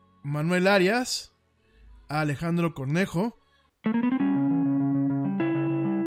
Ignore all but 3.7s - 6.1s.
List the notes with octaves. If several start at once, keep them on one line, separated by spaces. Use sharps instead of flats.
A3
A#3
B3
C4
G3 C#4
C#3
E3
C#3
C#3
C#3
C#3
G3
C#3 E4
C#3
C#3
G3